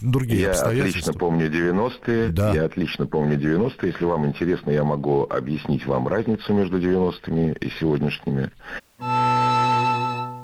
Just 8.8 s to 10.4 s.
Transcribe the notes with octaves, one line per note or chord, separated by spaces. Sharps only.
B2 A5 E6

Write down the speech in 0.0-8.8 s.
другие я обстоятельства. Я отлично помню 90-е, да. я отлично помню 90-е. Если вам интересно, я могу объяснить вам разницу между 90-ми и сегодняшними